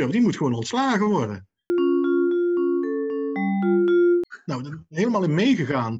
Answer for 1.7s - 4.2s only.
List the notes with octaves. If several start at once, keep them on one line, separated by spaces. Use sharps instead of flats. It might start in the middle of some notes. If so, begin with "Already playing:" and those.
Already playing: F4
C#4
F4
F4
C#4
A4
C#4
G3
F4
F4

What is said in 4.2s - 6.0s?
Nou, helemaal in meegegaan.